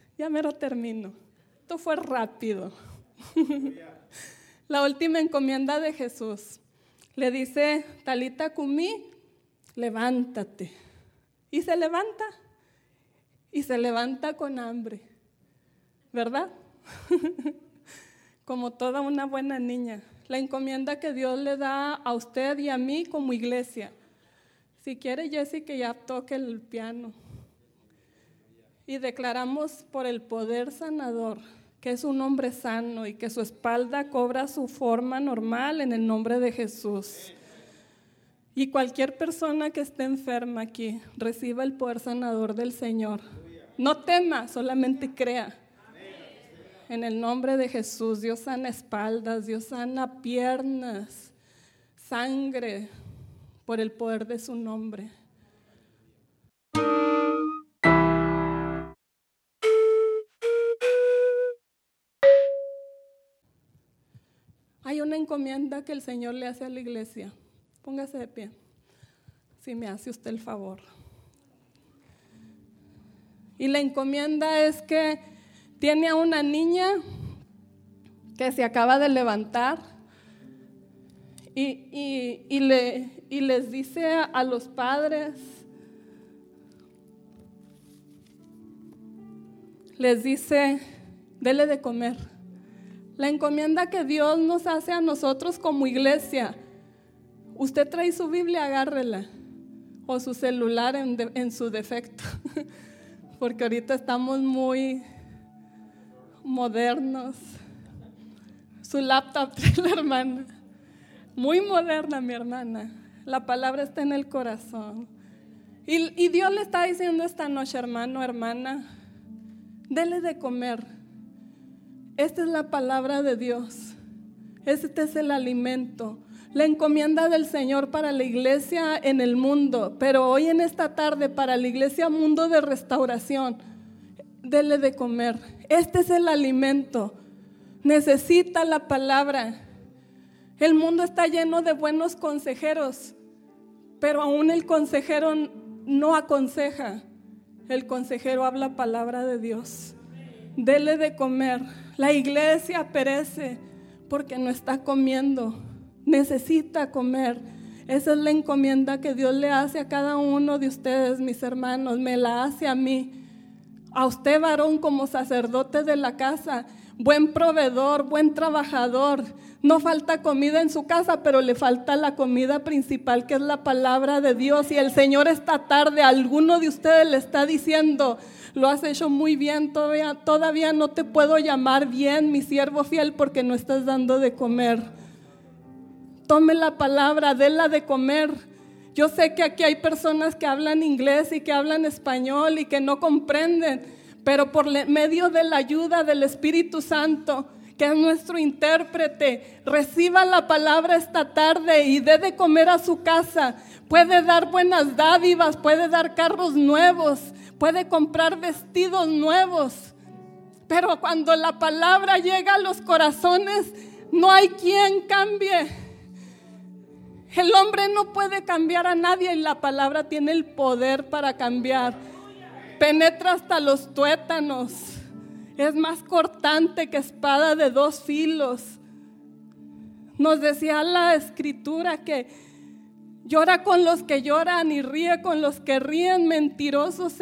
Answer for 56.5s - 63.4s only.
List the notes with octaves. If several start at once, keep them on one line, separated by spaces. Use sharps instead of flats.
D4 D#4 A#4 D#6
C2 E3 E4 B6
A4
A#4
B4
C#5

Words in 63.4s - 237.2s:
Hay una encomienda que el Señor le hace a la iglesia. Póngase de pie si me hace usted el favor. Y la encomienda es que tiene a una niña que se acaba de levantar y, le, y les dice a los padres, les dice, dele de comer. La encomienda que Dios nos hace a nosotros como iglesia. Usted trae su Biblia, agárrela o su celular en, su defecto, porque ahorita estamos muy modernos. Su laptop la hermana, muy moderna mi hermana. La palabra está en el corazón. Y, Dios le está diciendo esta noche, hermano, hermana, dele de comer. Esta es la palabra de Dios. Este es el alimento la encomienda del Señor para la iglesia en el mundo, pero hoy en esta tarde para la iglesia mundo de restauración, dele de comer. Este es el alimento. Necesita la palabra. El mundo está lleno de buenos consejeros, pero aún el consejero no aconseja. El consejero habla palabra de Dios. Dele de comer. La iglesia perece porque no está comiendo necesita comer. Esa es la encomienda que Dios le hace a cada uno de ustedes, mis hermanos, me la hace a mí. A usted, varón, como sacerdote de la casa, buen proveedor, buen trabajador. No falta comida en su casa, pero le falta la comida principal, que es la palabra de Dios. Y el Señor esta tarde, alguno de ustedes le está diciendo, lo has hecho muy bien, todavía, todavía no te puedo llamar bien, mi siervo fiel, porque no estás dando de comer. Tome la palabra, déla de comer. Yo sé que aquí hay personas que hablan inglés y que hablan español y que no comprenden, pero por medio de la ayuda del Espíritu Santo, que es nuestro intérprete, reciba la palabra esta tarde y dé de comer a su casa. Puede dar buenas dádivas, puede dar carros nuevos, puede comprar vestidos nuevos. Pero cuando la palabra llega a los corazones, no hay quien cambie. El hombre no puede cambiar a nadie y la palabra tiene el poder para cambiar. Penetra hasta los tuétanos. Es más cortante que espada de dos filos. Nos decía la escritura que llora con los que lloran y ríe con los que ríen. Mentirosos